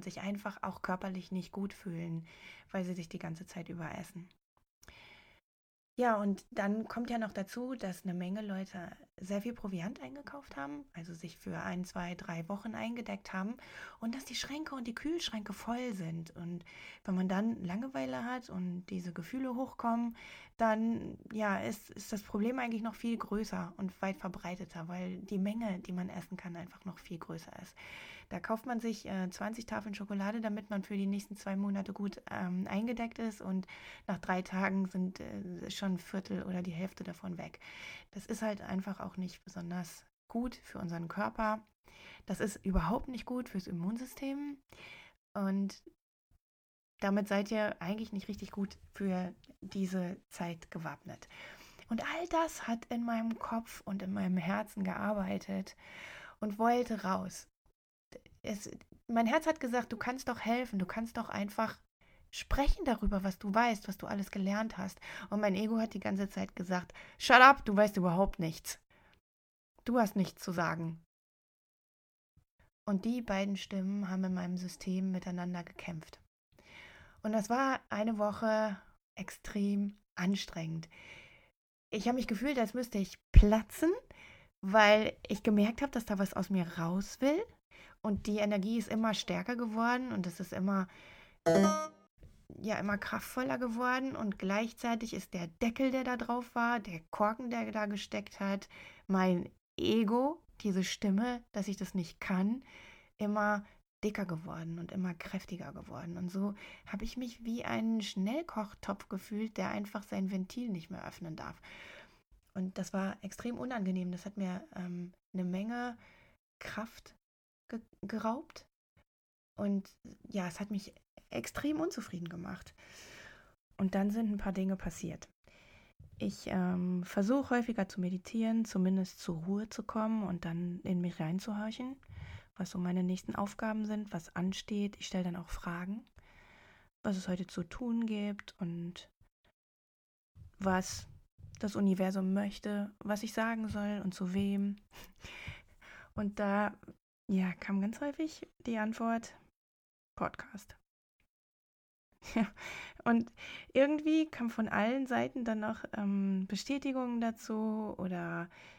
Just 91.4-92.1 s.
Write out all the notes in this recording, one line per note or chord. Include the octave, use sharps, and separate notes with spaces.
E3
G3
D#4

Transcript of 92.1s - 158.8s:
ja, immer kraftvoller geworden. Und gleichzeitig ist der Deckel, der da drauf war, der Korken, der da gesteckt hat, mein Ego, diese Stimme, dass ich das nicht kann, immer dicker geworden und immer kräftiger geworden. Und so habe ich mich wie ein Schnellkochtopf gefühlt, der einfach sein Ventil nicht mehr öffnen darf. Und das war extrem unangenehm. Das hat mir ähm, eine Menge Kraft ge geraubt. Und ja, es hat mich extrem unzufrieden gemacht. Und dann sind ein paar Dinge passiert. Ich ähm, versuche häufiger zu meditieren, zumindest zur Ruhe zu kommen und dann in mich reinzuhorchen, was so meine nächsten Aufgaben sind, was ansteht. Ich stelle dann auch Fragen, was es heute zu tun gibt und was das Universum möchte, was ich sagen soll und zu wem. Und da ja, kam ganz häufig die Antwort Podcast. Ja, und irgendwie kam von allen Seiten dann noch ähm, Bestätigungen dazu oder